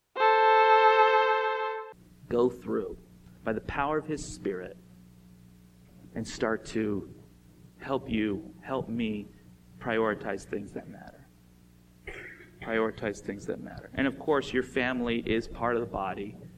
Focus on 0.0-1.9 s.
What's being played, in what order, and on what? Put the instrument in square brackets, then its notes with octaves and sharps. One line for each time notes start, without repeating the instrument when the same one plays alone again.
[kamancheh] A4 C5